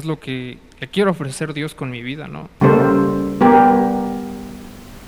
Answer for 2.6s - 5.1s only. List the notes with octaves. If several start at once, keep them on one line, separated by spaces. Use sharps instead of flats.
C#3 G3 A#3 A4 C5
G3 B3 G4 A#4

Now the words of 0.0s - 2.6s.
lo que le quiero ofrecer a Dios con mi vida, ¿no?